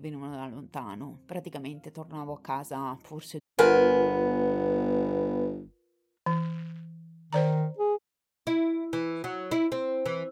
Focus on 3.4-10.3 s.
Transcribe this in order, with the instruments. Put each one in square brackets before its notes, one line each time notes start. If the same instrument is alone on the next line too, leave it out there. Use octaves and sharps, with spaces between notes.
[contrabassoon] G1 [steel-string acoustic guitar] B3 G#5 [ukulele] F4 A#4 B4
[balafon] E3
[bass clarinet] D#3 [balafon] C5 D5 A#5
[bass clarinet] G#4
[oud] E4
E3
F#3
E4
C4
E3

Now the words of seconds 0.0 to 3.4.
venivano da lontano. Praticamente tornavo a casa forse